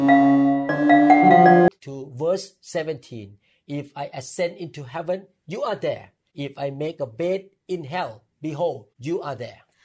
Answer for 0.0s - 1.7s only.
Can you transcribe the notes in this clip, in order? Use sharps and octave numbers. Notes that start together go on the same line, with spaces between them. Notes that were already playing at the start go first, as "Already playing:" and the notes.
Already playing: C#3
F5
D3 D5
F5
F#5
F#3
F3 F5
D5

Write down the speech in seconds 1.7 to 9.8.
to verse 17. If I ascend into heaven, you are there. If I make a bed in hell, behold, you are there.